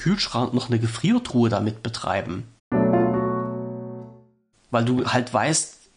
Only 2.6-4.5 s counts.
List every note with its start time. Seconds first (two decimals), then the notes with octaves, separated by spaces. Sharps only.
2.72 B2 F#3 A3 D4
2.93 F4
3.14 F#4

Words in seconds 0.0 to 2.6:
Kühlschrank noch eine Gefriertruhe damit betreiben,